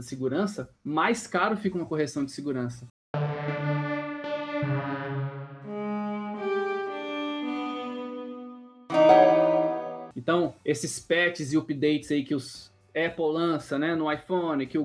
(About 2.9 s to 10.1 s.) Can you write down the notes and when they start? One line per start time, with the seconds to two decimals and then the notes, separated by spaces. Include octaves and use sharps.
3.14 D3
3.48 D4
4.24 D4
4.62 C#3
5.64 G#3
6.37 G4
6.90 D4
7.44 B3
8.90 E3 B3 D#4
9.09 G4 C#5 F#5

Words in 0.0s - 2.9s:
segurança, mais caro fica uma correção de segurança.